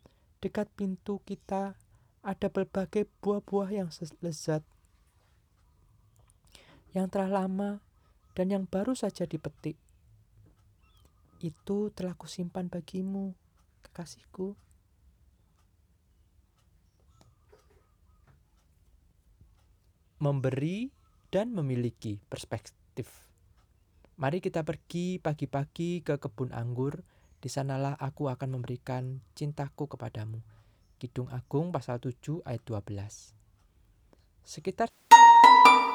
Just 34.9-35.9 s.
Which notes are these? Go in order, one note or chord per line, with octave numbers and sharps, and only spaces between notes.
A#5
B5
D6